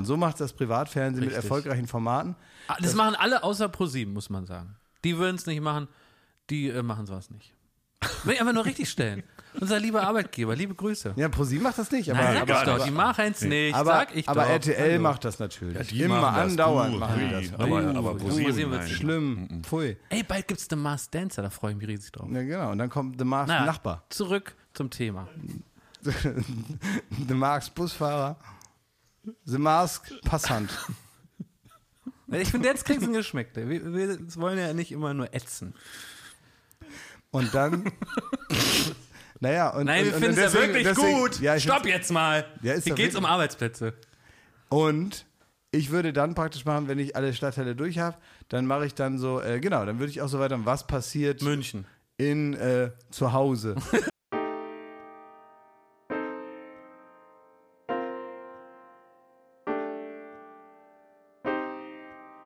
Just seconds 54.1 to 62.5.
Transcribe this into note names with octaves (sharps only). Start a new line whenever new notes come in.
A3 D#4 G4
C4 D#4 A4 C5
C4 F4 A#4 F5
A3 D4 G4
C4 D#4 G4 C5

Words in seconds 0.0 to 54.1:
Ja. So macht das Privatfernsehen mit Richtig. erfolgreichen Formaten. Ah, Das, machen alle außer ProSieben, muss man sagen. Die würden es nicht machen, die äh, machen sowas nicht. Will ich einfach nur richtig stellen. Unser lieber Arbeitgeber, liebe Grüße. Ja, ProSieben macht das nicht, aber, Nein, sag aber, ich doch, aber, die machen's nicht, aber, sag ich aber doch. RTL Hallo. macht das natürlich. die Immer machen das. andauernd Du, machen die das. aber- aber ProSieben, ProSieben wird's nein. nicht. Schlimm, pfui. Ey, bald gibt's The Masked Dancer, da freue ich mich riesig drauf. Ja, genau. Und dann kommt The Marks Na, Nachbar. zurück zum Thema. The Marks Busfahrer. The Mask Passant. Ich finde, jetzt kriegt's ein Geschmäckte. Wir, wir wollen ja nicht immer nur ätzen. Und dann. naja, und. Nein, wir finden es ja wirklich deswegen- gut. Ja, ich Stopp jetzt mal. Ja, ist Hier geht's um Arbeitsplätze. Und ich würde dann praktisch machen, wenn ich alle Stadtteile durch habe, dann mache ich dann so, äh, genau, dann würde ich auch so weiter, was passiert München. in äh, zu Hause,